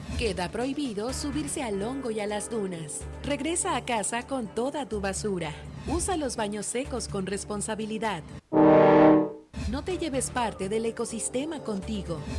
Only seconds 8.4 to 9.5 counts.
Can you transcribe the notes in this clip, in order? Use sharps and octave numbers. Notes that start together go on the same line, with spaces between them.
B2 D#3 G3 D#4 G#4 A4